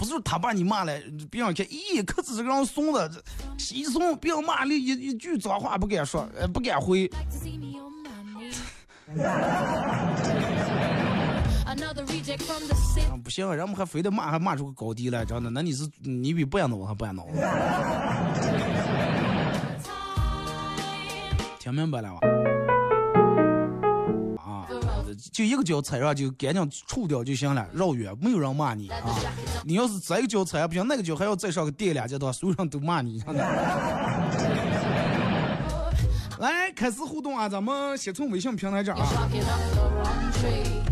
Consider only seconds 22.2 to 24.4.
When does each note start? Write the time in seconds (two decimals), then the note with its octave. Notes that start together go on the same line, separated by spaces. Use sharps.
22.22 B2 A3 D#5
22.45 C#5
22.68 B4
22.91 A4
23.14 B2 F#3 A3 G#4
23.37 D#4
23.83 G#4
24.06 A2 F#3 A3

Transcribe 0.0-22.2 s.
不是他把你骂了，别人看，咦，可是这个人怂的，稀松，别人骂你一一句脏话不敢说，呃，不敢回。不行，人们还非得骂，还骂出个高低来，真的。那你是你比不脑还不脑听明白了吧？